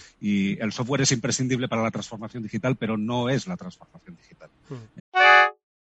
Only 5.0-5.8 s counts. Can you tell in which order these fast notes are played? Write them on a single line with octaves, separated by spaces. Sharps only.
F#4 D5 G#4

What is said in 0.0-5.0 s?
Y el software es imprescindible para la transformación digital, pero no es la transformación digital. Mm.